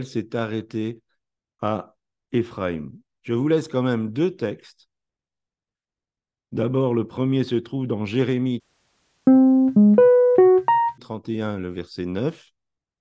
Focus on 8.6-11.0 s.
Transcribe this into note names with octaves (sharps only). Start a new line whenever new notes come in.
C4
G#3
B4
F#4
A#5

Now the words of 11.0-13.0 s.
31, le verset 9.